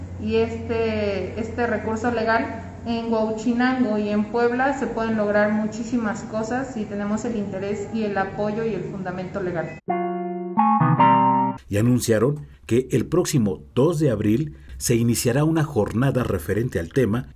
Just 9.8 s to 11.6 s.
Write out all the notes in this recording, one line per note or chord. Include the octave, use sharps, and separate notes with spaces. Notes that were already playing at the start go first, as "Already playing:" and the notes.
F#3 F4
A3 G#5
C3 D#3 E3 B3
B2 G3 C4 D5 A#5 C6